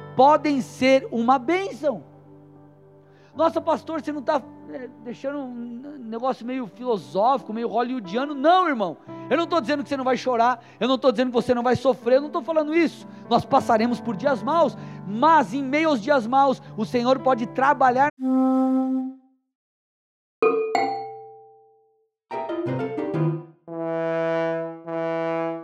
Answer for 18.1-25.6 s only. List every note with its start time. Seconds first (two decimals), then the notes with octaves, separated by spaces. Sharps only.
18.19 C4
20.42 A4
20.75 G5
22.31 G#4 A#4 E5 G5 A#5
22.49 E4 F4 D#5
22.66 C2 C3 B4 C5 A#5
22.79 A4 F5
22.97 D4 D#4 G4
23.14 D#3 B3 E4 F4 C5
23.69 E3
24.86 E3